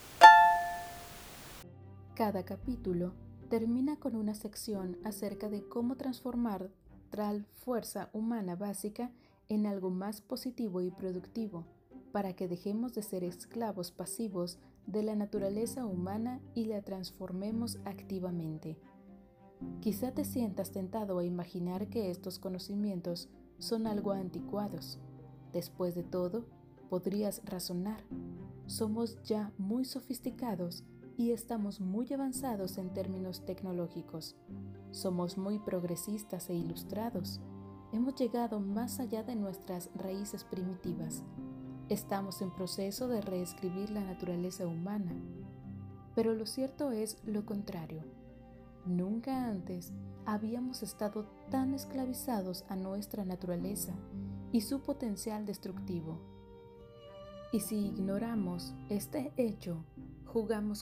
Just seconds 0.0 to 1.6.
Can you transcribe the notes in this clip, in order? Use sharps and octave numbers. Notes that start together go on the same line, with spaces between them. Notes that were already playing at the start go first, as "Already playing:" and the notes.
F5 A5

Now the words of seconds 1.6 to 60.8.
Cada capítulo termina con una sección acerca de cómo transformar tal fuerza humana básica en algo más positivo y productivo, para que dejemos de ser esclavos pasivos de la naturaleza humana y la transformemos activamente. Quizá te sientas tentado a imaginar que estos conocimientos son algo anticuados. Después de todo, podrías razonar. Somos ya muy sofisticados y estamos muy avanzados en términos tecnológicos. Somos muy progresistas e ilustrados. Hemos llegado más allá de nuestras raíces primitivas Estamos en proceso de reescribir la naturaleza humana, pero lo cierto es lo contrario. Nunca antes habíamos estado tan esclavizados a nuestra naturaleza y su potencial destructivo. Y si ignoramos este hecho, jugamos